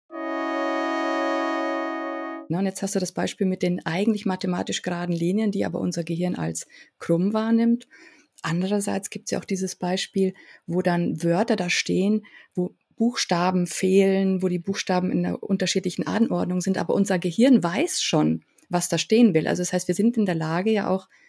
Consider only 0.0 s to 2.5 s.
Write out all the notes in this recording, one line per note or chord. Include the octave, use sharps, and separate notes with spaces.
C#4 E4 F#4 C#5 D#5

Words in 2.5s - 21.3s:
Ne? Und jetzt hast du das Beispiel mit den eigentlich mathematisch geraden Linien, die aber unser Gehirn als krumm wahrnimmt. Andererseits gibt es ja auch dieses Beispiel, wo dann Wörter da stehen, wo Buchstaben fehlen, wo die Buchstaben in einer unterschiedlichen Anordnung sind, aber unser Gehirn weiß schon, was da stehen will. Also das heißt, wir sind in der Lage, ja auch